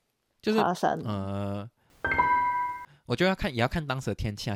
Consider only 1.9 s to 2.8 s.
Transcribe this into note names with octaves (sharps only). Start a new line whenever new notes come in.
G6
C7
B5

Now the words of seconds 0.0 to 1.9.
就是爬山呃，